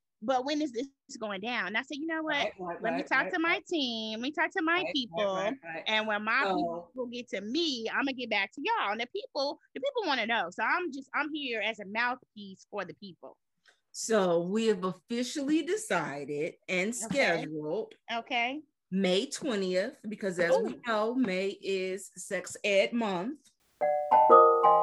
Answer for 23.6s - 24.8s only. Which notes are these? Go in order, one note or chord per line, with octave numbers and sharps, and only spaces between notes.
D5 F#5
C#5 D#5 F#5 G5 A5 B5
F4 A#4 C5 D#5 D6 D#6
D#5 F5 G5 G#5 C6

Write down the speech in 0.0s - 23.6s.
But when is this going down? And I said, you know what? Right, right, Let me talk right, to my right, team. Let me talk to my right, people. right, right, right. And when my So- people will get to me, I'm gonna get back to y'all. And the people, the people want to know. So I'm just I'm here as a mouthpiece for the people. So we have officially decided and scheduled Okay. May 20th because as we know, May is sex ed month.